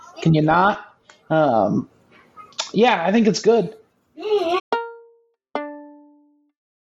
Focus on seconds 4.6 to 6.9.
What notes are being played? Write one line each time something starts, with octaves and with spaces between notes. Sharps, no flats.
A#4
D4